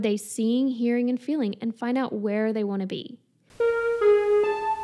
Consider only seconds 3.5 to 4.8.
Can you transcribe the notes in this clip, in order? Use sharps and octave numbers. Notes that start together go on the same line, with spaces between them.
A#4
G#4
A5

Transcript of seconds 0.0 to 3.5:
they seeing, hearing, and feeling, and find out where they want to be.